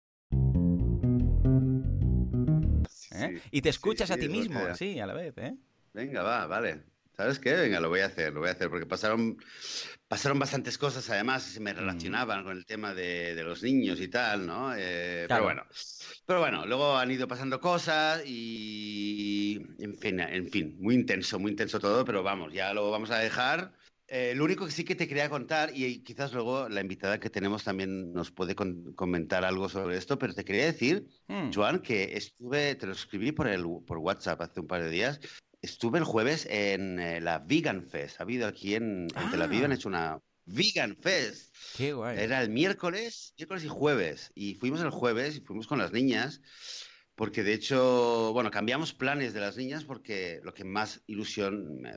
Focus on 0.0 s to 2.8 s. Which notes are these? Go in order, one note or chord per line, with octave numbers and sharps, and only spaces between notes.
C2
F2
A#1
B2
E1
C3
C3
F#1
B1
B2
D#3
D1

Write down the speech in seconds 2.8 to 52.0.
idea, ¿eh? Y te escuchas a ti mismo, así, a la vez. ¿eh? Venga, va, vale. ¿Sabes qué? Venga, lo voy a hacer, lo voy a hacer, porque pasaron, pasaron bastantes cosas, además, se Mm. me relacionaban con el tema de, de los niños y tal, ¿no? Eh, Pero Claro. bueno, pero bueno, luego han ido pasando cosas y, en fin, en fin, muy intenso, muy intenso todo, pero vamos, ya lo vamos a dejar. Eh, lo único que sí que te quería contar, y quizás luego la invitada que tenemos también nos puede con- comentar algo sobre esto, pero te quería decir, Mm. Joan, que estuve, te lo escribí por, el, por WhatsApp hace un par de días, estuve el jueves en eh, la Vegan Fest. Ha habido aquí en, en Tel Aviv, Ah. han hecho una Vegan Fest. Qué guay. Era el miércoles, miércoles y jueves. Y fuimos el jueves y fuimos con las niñas, porque de hecho, bueno, cambiamos planes de las niñas porque lo que más ilusión me,